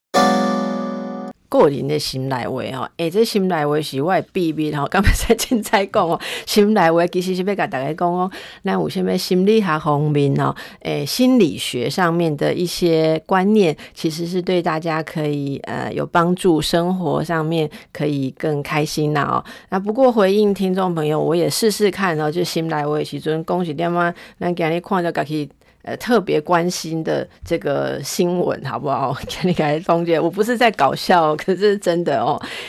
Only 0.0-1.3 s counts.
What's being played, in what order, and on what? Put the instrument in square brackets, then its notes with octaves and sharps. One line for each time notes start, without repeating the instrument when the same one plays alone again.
[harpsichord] F#3 G#3 B3 D4 D5 F5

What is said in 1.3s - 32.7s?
个人的心内话吼，诶，这心内话是我的秘密吼，刚才凊彩讲哦，心内话其实是要甲大家讲哦，咱有啥物心理学方面哦，诶，心理学上面的一些观念，其实是对大家可以呃有帮助，生活上面可以更开心呐哦。那不过回应听众朋友，我也试试看哦，就心内话时阵讲是点嘛，咱今日看到家己。呃，特别关心的这个新闻，好不好？给你来总结，我不是在搞笑，可是真的哦。